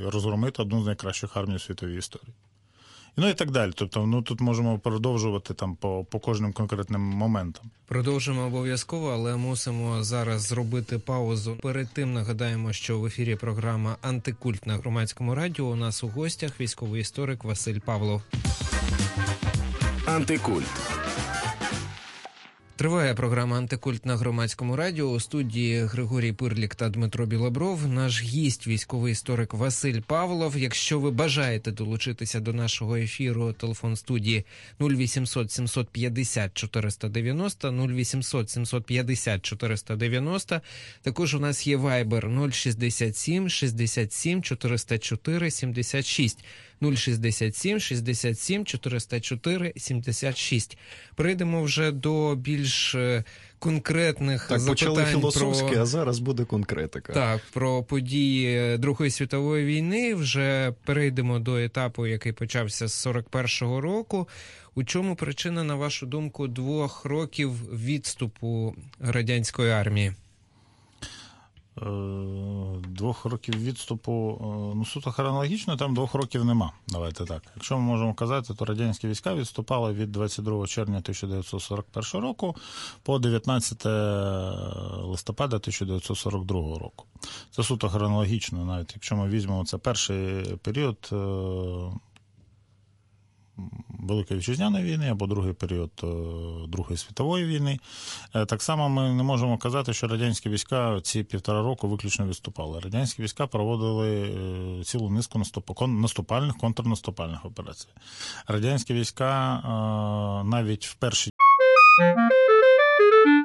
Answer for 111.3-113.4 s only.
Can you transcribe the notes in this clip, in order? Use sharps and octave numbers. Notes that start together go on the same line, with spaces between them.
C#6
C5
D#6
F3
A#3
C5
A4
C5
D5
G#4
A4
D4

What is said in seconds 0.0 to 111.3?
розгромити одну з найкращих армій у світовій історії. Ну і так далі. Тобто, ну тут можемо продовжувати там по по кожним конкретним моментам. Продовжимо обов'язково, але мусимо зараз зробити паузу. Перед тим нагадаємо, що в ефірі програма Антикульт на громадському радіо. У нас у гостях військовий історик Василь Павлов. Антикульт. Триває програма Антикульт на громадському радіо у студії Григорій Пирлік та Дмитро Білобров. Наш гість, військовий історик Василь Павлов. Якщо ви бажаєте долучитися до нашого ефіру, телефон студії 0800 750 490, 0800 750 490. Також у нас є Viber 067 67 404 76, 067 67 404 76. Прийдемо вже до більш більш е, конкретних так, запитань почали філософські, про... а зараз буде конкретика. Так, про події Другої світової війни вже перейдемо до етапу, який почався з 41-го року. У чому причина, на вашу думку, двох років відступу радянської армії? Е, двох років відступу, е, ну суто хронологічно, там двох років нема. Давайте так. Якщо ми можемо казати, то радянські війська відступали від 22 червня 1941 року по 19 листопада 1942 року. Це суто хронологічно, навіть якщо ми візьмемо це перший період е, Великої вітчизняної війни або другий період е, Другої світової війни. Е, так само ми не можемо казати, що радянські війська ці півтора року виключно відступали. Радянські війська проводили е, цілу низку наступальних, контрнаступальних операцій. Радянські війська навіть в перші